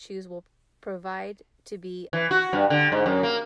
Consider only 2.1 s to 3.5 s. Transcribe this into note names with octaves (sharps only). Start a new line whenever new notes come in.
E3
F#4
G2
D3
G#2
F#2
A#3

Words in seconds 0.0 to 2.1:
choose will provide to be